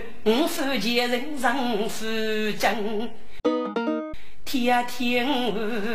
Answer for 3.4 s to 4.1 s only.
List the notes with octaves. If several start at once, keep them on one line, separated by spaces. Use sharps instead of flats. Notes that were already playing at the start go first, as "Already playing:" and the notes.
B3 D#4 B4
G#3
A#3 A#4
D#4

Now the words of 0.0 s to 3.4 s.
我夫见人让夫真。